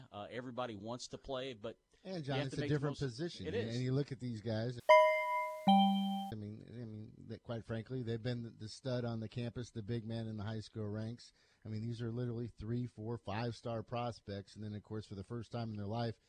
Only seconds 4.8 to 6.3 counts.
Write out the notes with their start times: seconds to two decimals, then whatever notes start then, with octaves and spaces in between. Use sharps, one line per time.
4.89 D#5 B5 C7
5.67 G3 G5 G7